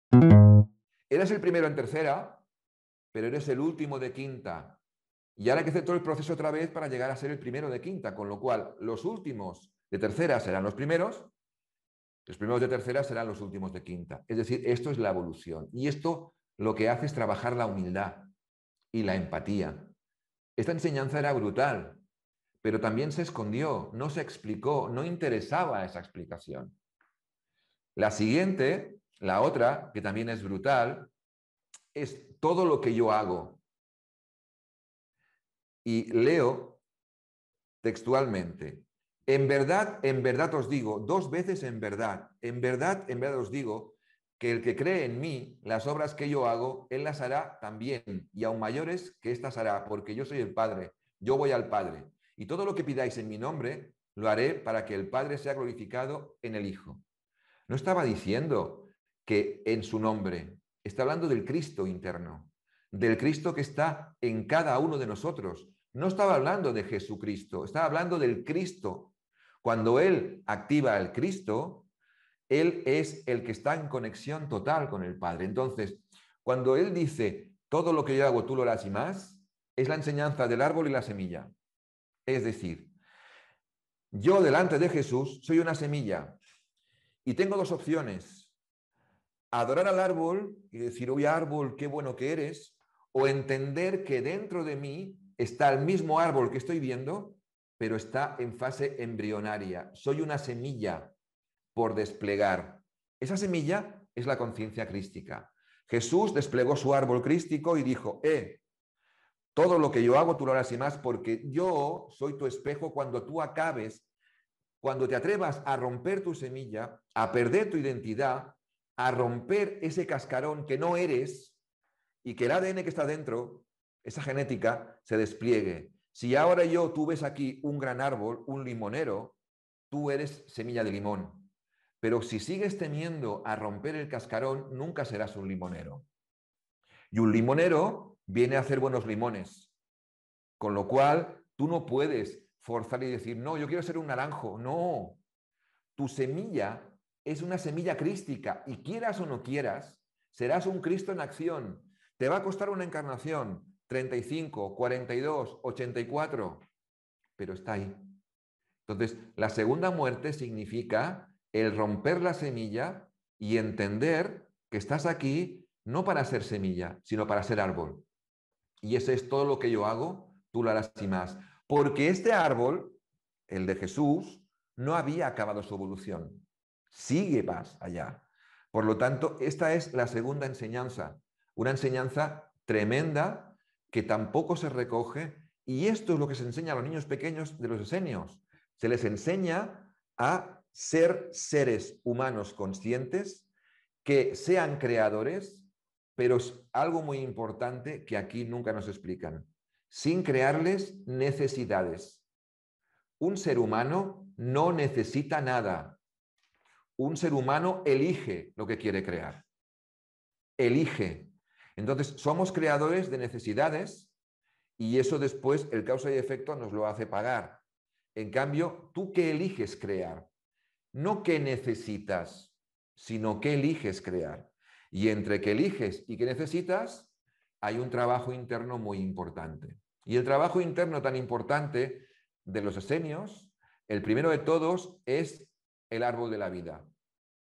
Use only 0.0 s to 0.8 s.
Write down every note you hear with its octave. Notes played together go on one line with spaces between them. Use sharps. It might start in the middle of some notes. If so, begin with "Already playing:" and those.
B2
E3
G#2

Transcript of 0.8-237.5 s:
Eres el primero en tercera, pero eres el último de quinta. Y ahora hay que hacer todo el proceso otra vez para llegar a ser el primero de quinta, con lo cual los últimos de tercera serán los primeros, los primeros de tercera serán los últimos de quinta. Es decir, esto es la evolución. Y esto lo que hace es trabajar la humildad y la empatía. Esta enseñanza era brutal, pero también se escondió, no se explicó, no interesaba esa explicación. La siguiente, la otra, que también es brutal, es todo lo que yo hago. Y leo textualmente, en verdad, en verdad os digo, dos veces en verdad, en verdad, en verdad os digo, que el que cree en mí, las obras que yo hago, él las hará también, y aún mayores que éstas hará, porque yo soy el Padre, yo voy al Padre. Y todo lo que pidáis en mi nombre, lo haré para que el Padre sea glorificado en el Hijo. No estaba diciendo que en su nombre, está hablando del Cristo interno, del Cristo que está en cada uno de nosotros. No estaba hablando de Jesucristo, estaba hablando del Cristo. Cuando Él activa al Cristo, Él es el que está en conexión total con el Padre. Entonces, cuando Él dice, todo lo que yo hago tú lo harás y más, es la enseñanza del árbol y la semilla. Es decir, yo delante de Jesús soy una semilla y tengo dos opciones. Adorar al árbol y decir, oye árbol, qué bueno que eres, o entender que dentro de mí está el mismo árbol que estoy viendo, pero está en fase embrionaria. Soy una semilla por desplegar. Esa semilla es la conciencia crística. Jesús desplegó su árbol crístico y dijo, eh, todo lo que yo hago tú lo harás y más porque yo soy tu espejo cuando tú acabes, cuando te atrevas a romper tu semilla, a perder tu identidad, a romper ese cascarón que no eres y que el ADN que está dentro, esa genética, se despliegue. Si ahora yo tú ves aquí un gran árbol, un limonero, tú eres semilla de limón. Pero si sigues temiendo a romper el cascarón, nunca serás un limonero. Y un limonero viene a hacer buenos limones. Con lo cual, tú no puedes forzar y decir, no, yo quiero ser un naranjo. No, tu semilla es una semilla crística y quieras o no quieras, serás un Cristo en acción. Te va a costar una encarnación, 35, 42, 84, pero está ahí. Entonces, la segunda muerte significa el romper la semilla y entender que estás aquí no para ser semilla, sino para ser árbol y ese es todo lo que yo hago, tú lo harás y más. Porque este árbol, el de Jesús, no había acabado su evolución. Sigue más allá. Por lo tanto, esta es la segunda enseñanza, una enseñanza tremenda que tampoco se recoge y esto es lo que se enseña a los niños pequeños de los esenios. Se les enseña a ser seres humanos conscientes, que sean creadores, pero es algo muy importante que aquí nunca nos explican, sin crearles necesidades. Un ser humano no necesita nada. Un ser humano elige lo que quiere crear. Elige. Entonces, somos creadores de necesidades y eso después el causa y efecto nos lo hace pagar. En cambio, tú qué eliges crear? No qué necesitas, sino qué eliges crear. Y entre que eliges y que necesitas, hay un trabajo interno muy importante. Y el trabajo interno tan importante de los esenios, el primero de todos es el árbol de la vida.